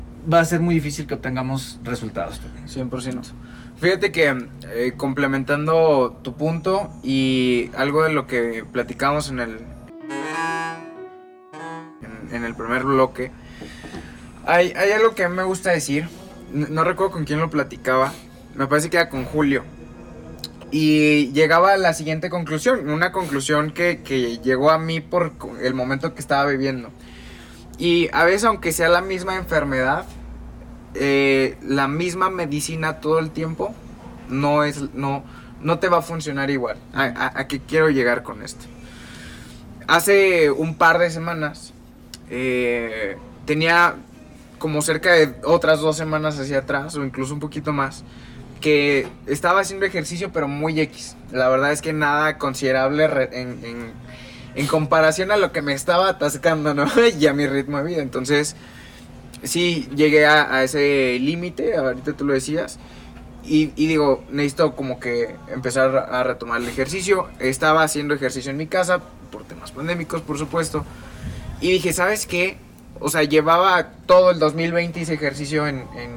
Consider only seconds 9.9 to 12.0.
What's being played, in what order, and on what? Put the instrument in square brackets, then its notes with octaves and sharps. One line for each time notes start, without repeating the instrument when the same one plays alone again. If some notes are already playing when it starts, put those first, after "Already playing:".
Already playing: [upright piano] E4
D#4
[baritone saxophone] C#3
D#3
[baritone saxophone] E3 [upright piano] E4
[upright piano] F#4
E4
E4
F#4
[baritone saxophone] D#3
[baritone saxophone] E3 [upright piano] D#4